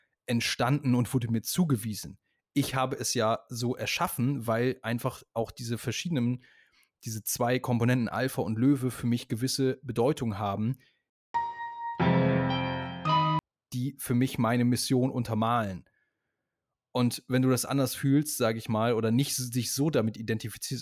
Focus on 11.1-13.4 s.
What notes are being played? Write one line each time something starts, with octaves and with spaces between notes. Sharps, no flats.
A#5
F2 C3 E3 G3 G#3
G5
D#3 D#5 B5 D#6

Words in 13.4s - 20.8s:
die für mich meine Mission untermalen. Und wenn du das anders fühlst, sage ich mal, oder nicht dich so damit identifizierst,